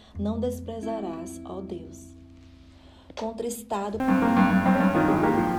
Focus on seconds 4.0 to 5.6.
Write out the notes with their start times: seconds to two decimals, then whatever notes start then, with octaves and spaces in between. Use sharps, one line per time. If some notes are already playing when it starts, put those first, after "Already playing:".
Already playing: C4
4.08 G2
4.22 A#3
4.36 G2
4.51 G2
4.65 G2 C4
4.75 C#4
4.80 G2
4.94 D#3 F4
5.08 G2 G#4
5.23 A#3 G4
5.37 F3